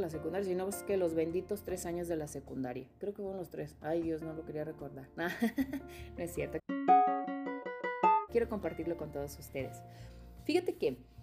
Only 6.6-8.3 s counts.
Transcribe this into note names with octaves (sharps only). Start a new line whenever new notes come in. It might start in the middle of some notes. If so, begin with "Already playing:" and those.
C#4
G#4 F#5
C#4
C#4
B4
B4
B4
G#4 A5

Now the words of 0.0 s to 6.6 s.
de la secundaria, si no es que los benditos tres años de la secundaria. Creo que fueron los tres. Ay Dios, no lo quería recordar. no es cierto,